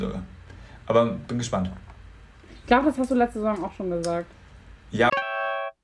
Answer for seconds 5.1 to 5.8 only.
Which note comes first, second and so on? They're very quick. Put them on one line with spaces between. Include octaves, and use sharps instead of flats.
C#5 G5 E5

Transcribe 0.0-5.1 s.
sogar. Aber bin gespannt. Ich glaube, das hast du letzte Saison auch schon gesagt. Ja,